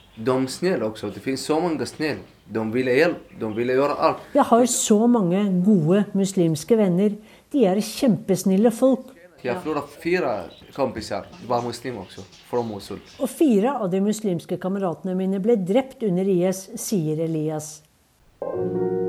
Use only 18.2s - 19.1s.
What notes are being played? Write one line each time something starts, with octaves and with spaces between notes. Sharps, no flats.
C5
A#1 A#2 F#3 F#4 A#4
F#4 A#4